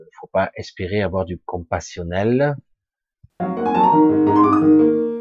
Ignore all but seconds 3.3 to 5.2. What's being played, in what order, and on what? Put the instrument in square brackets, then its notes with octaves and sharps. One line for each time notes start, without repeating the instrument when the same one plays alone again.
[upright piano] F#3 F5
A#3 F#5
G#5
F#3 A5
A#5
D#3
G#2
G#2 A#5
C6
G#2 D6
D#6
D#3
A#3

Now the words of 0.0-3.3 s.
faut pas espérer avoir du compassionnel,